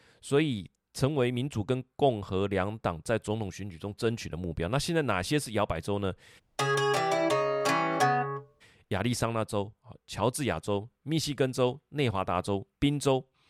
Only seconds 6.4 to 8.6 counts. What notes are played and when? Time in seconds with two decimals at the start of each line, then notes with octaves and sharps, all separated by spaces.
6.59 C#3 G#4
6.77 G#4
6.94 E3 G3 G4
7.11 E4
7.30 C#3 D#4
7.65 E3 G3 C#4
8.00 C#3 B3